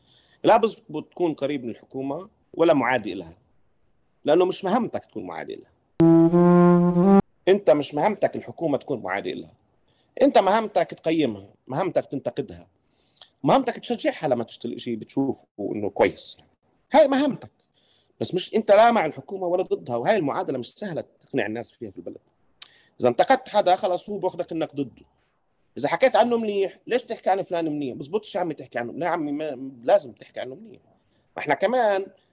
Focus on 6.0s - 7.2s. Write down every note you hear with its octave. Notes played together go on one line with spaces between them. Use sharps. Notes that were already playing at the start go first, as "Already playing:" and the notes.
Already playing: E3
F3
F3
G3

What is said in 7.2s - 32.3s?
أنت مش مهمتك الحكومة تكون معادي لها. أنت مهمتك تقيمها مهمتك تنتقدها. مهمتك تشجعها لما تشتري شيء بتشوفه إنه كويس. يعني. هاي مهمتك. بس مش أنت لا مع الحكومة ولا ضدها وهاي المعادلة مش سهلة تقنع الناس فيها في البلد. إذا انتقدت حدا خلص هو بأخذك إنك ضده. إذا حكيت عنه منيح ليش تحكي عن فلان منيح؟ بزبطش يا عمي تحكي عنه. لا عمي لازم تحكي عنه منيح. ما إحنا كمان